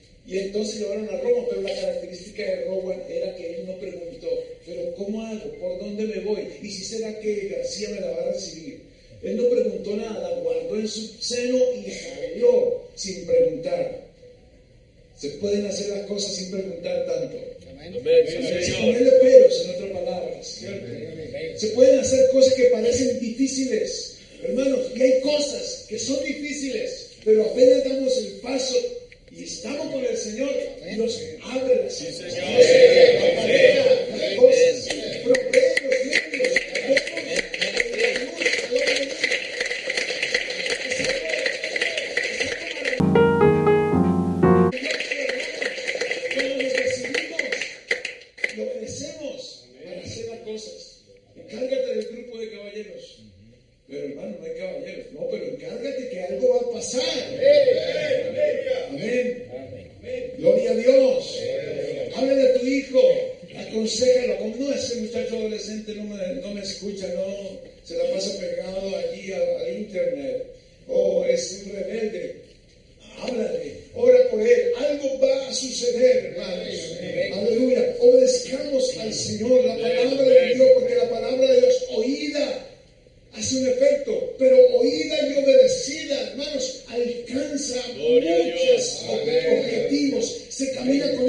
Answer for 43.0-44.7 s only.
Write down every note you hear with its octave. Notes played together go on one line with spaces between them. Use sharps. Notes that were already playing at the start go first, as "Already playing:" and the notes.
Already playing: F#2 D#3 G#3 C4
A#4
F#2 D#3 A#3 G#4
G#4
F#2 F3 G#3 C4
F#2 F3 A#3 F#4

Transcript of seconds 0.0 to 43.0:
Y entonces llevaron a Roma, pero la característica de Rowan era que él no preguntó, pero ¿cómo hago? ¿Por dónde me voy? ¿Y si será que García me la va a recibir? Él no preguntó nada, guardó en su seno y salió sin preguntar. Se pueden hacer las cosas sin preguntar tanto. Sin ponerle peros, en otras palabras. Se pueden hacer cosas que parecen difíciles, hermanos, y hay cosas que son difíciles, pero apenas damos el paso y estamos con el Señor, y nos abre las cosas,